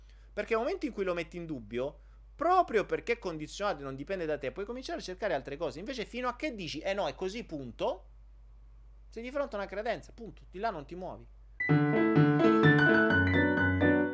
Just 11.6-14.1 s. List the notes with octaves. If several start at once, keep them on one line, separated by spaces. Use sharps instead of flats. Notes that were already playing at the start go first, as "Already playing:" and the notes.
Already playing: B6
D3
A3 E4
D3
A3 E4
D3 A6
F#6
A3 E4
F#6
F#2 F#6
B6
F#3 B3 D4 A6
F#2 F#6
F#3 B3 D4 A6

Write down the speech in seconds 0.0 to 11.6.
Perché nel momento in cui lo metti in dubbio, proprio perché è condizionato e non dipende da te, puoi cominciare a cercare altre cose. Invece fino a che dici eh no, è così punto, sei di fronte a una credenza, punto, di là non ti muovi.